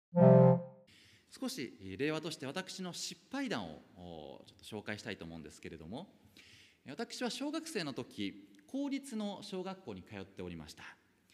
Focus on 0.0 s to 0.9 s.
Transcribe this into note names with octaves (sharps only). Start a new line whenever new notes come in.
C3 F3 G3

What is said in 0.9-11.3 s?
少し例話として私の失敗談をちょっと紹介したいと思うんですけれども私は小学生の時公立の小学校に通っておりました。